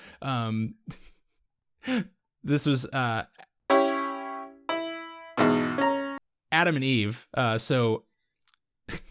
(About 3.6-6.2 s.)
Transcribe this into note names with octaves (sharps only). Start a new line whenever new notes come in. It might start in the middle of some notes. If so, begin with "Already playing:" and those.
C#4 E4 G4 C#5
E4
E2 G#2 B2
C#4 A#5